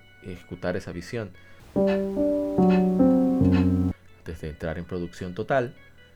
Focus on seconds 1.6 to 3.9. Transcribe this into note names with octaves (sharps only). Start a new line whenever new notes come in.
G3
D4
F#3
C4
F#2